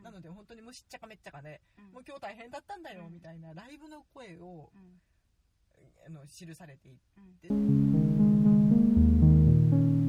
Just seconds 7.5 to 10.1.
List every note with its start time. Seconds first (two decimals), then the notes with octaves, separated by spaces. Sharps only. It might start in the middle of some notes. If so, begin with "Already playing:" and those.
Already playing: G#3 C#4
7.68 C#3
7.93 D#3
8.19 G#3
8.45 G#3
8.71 A#3
8.96 D#2
9.22 D#3
9.47 A#2
9.72 C#4